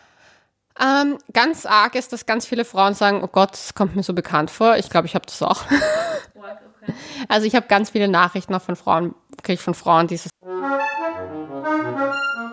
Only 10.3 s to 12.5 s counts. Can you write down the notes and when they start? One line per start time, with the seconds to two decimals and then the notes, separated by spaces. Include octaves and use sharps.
10.44 F#3
10.60 C#4
10.78 A5
10.99 E4
11.13 F#2
11.27 D#3
11.45 C#3
11.63 D#4
11.80 B2
11.95 C#4
12.11 F6
12.35 A#3